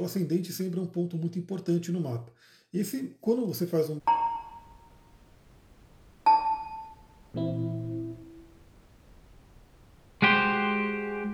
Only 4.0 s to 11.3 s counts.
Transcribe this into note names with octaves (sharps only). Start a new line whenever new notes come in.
A#5
A5
A#2 E3 C4 E4
G#3 F#4 G4 C5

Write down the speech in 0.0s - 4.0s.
O ascendente sempre é um ponto muito importante no mapa. Esse, quando você faz um.